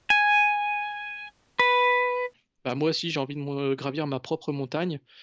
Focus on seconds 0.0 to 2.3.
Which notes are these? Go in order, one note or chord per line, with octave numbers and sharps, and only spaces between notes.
G#5
B4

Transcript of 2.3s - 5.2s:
moi aussi, j'ai envie de gravir ma propre montagne